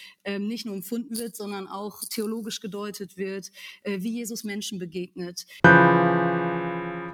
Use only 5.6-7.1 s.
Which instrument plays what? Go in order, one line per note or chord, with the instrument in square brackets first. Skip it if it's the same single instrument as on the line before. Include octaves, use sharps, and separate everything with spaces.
[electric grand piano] C#3 E3 F3 B5 F#6 G6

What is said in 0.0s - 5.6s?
ähm, nicht nur empfunden wird, sondern auch theologisch gedeutet wird, äh, wie Jesus Menschen begegnet,